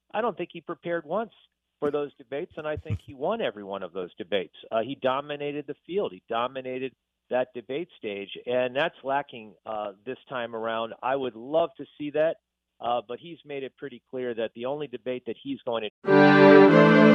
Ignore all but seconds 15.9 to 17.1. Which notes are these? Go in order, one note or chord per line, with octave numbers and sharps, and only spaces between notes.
D3 G3 D4 G4
E3 A3 D4 C5